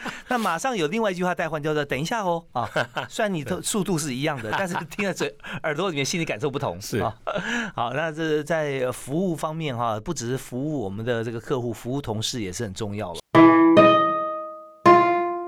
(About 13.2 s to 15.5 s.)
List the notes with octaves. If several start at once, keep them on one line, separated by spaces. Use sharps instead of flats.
E3
D#5
F4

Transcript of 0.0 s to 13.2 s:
那马上有另外一句话代换，叫做“等一下哦”。啊，虽然你的速度是一样的， 但是听在嘴耳朵里面，心理感受不同。是啊。好，那这在服务方面哈，不只是服务我们的这个客户，服务同事也是很重要了。